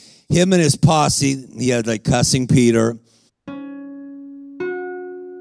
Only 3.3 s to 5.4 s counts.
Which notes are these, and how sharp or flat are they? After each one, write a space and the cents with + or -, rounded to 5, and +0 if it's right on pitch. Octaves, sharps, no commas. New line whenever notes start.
C#4 +15
F#4 -30